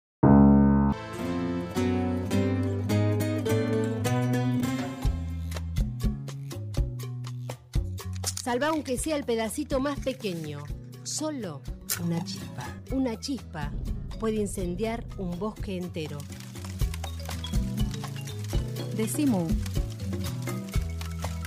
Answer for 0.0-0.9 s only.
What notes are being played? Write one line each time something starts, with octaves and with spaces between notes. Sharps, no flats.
C#2